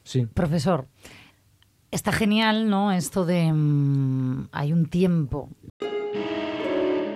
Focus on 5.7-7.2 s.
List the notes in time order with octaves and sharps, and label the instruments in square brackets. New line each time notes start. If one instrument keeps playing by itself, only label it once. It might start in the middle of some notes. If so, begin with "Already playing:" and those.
[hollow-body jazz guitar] G#4 F5
[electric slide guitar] G#3 D#4 E4
[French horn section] D4 F#4 [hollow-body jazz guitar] A4 C#5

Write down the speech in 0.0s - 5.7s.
Sí. Profesor, está genial, ¿no? Esto de mm, hay un tiempo